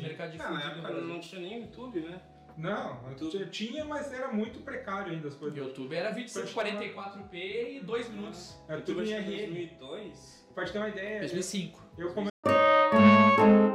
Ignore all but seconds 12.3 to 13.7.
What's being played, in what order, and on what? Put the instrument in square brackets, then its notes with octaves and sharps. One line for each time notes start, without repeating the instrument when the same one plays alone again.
[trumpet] D#4 [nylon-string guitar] C#5 D5
[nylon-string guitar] G#2 A3 [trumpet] C#5
[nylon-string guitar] G#3 D#4 A4 [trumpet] C4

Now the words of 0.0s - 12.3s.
mercado de Ah, na no época Brasil. não tinha nem YouTube, né? Não, Tudo. tinha, mas era muito precário ainda as O coisas. YouTube era vídeo de 144p e 2 minutos. Era tudo YouTube em acho que RL. 2002. Pra te ter uma ideia, 2005. eu, come...